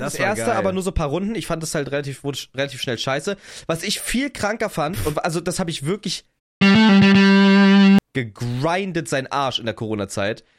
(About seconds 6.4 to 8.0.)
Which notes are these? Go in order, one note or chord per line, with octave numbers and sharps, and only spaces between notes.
G3
A3
G3
G3
G3